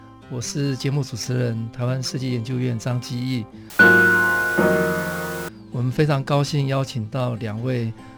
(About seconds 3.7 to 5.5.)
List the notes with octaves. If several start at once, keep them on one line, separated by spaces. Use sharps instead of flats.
G#2 F#3 A#3 F4 F#6
F2 D#3 F#3 A#3 D#4